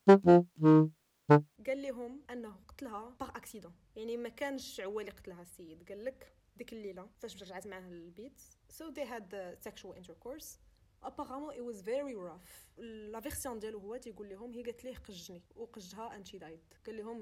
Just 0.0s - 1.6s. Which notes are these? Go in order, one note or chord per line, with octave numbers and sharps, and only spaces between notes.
G3
F3
D#3
D3